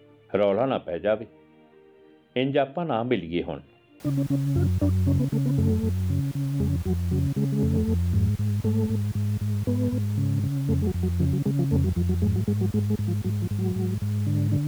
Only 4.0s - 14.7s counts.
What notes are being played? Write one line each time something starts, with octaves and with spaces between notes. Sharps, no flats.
C#3 D4
C#4
C#3 C#4
F#2 F4
F#2 D4
C#3 C#4
B3
C#3 A3
B3
F#2 A3
F#2
C#3
C#3
F2 G#3
F2 F#3
C#3 F#3
C#3 G#3
G#3
F2 A3
F2
G#2
G#2
G#2 A3
G#2
G#2
G#2
G#2 B3
G#2
C#3
C#3
F2 A3
G#3
F#3
F2
F#3
C#3 F3
F#3
C#3 G#3
F3
F2 A3
F#3
F2 F3
F#3
G#2 G#3
F#3
G#2 G#3
F#3
G#2 G#3
G#3
G#2
F3
G#2 F#3
F3
G#2
F#3
G#2
G#2
D3
D3